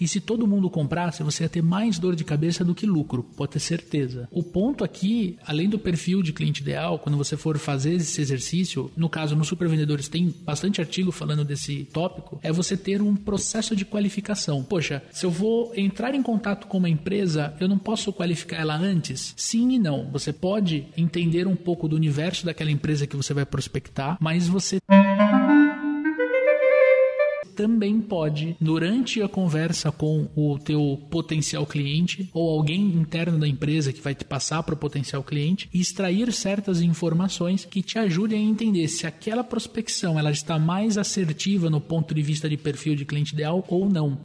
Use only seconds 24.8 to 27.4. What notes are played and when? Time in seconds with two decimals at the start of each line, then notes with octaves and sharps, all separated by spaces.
24.91 G3
25.19 G#3
25.33 C4
25.48 D4
26.04 D#4
26.19 B4
26.33 C5
26.47 D5
26.61 C5
26.71 D5
26.81 C5
27.19 D5